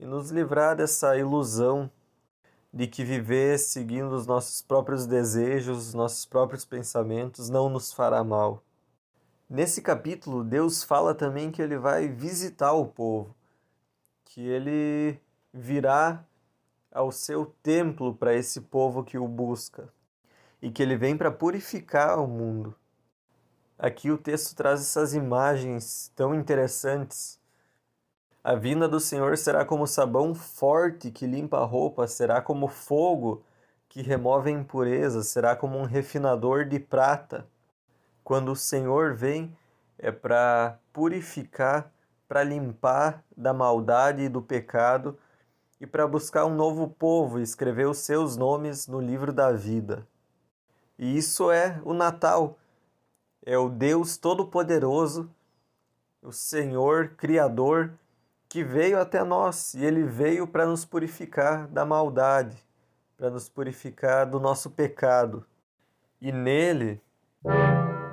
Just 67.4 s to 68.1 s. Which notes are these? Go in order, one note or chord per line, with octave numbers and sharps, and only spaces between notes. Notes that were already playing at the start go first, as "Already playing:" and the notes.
E2 C#3 E3 G3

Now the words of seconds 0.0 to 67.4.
nos livrar dessa ilusão de que viver seguindo os nossos próprios desejos, os nossos próprios pensamentos não nos fará mal. Nesse capítulo, Deus fala também que ele vai visitar o povo, que ele virá ao seu templo para esse povo que o busca e que ele vem para purificar o mundo. Aqui o texto traz essas imagens tão interessantes a vinda do Senhor será como sabão forte que limpa a roupa, será como fogo que remove a impureza, será como um refinador de prata quando o Senhor vem, é para purificar, para limpar da maldade e do pecado e para buscar um novo povo e escrever os seus nomes no livro da vida. E isso é o Natal. É o Deus Todo-Poderoso, o Senhor Criador, que veio até nós e ele veio para nos purificar da maldade, para nos purificar do nosso pecado. E nele